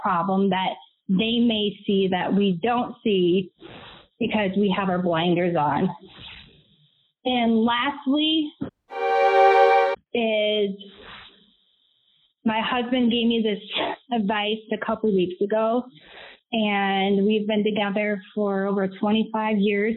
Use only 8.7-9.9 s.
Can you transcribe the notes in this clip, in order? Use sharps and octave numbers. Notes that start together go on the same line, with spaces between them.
G4 A#4 C#5 G5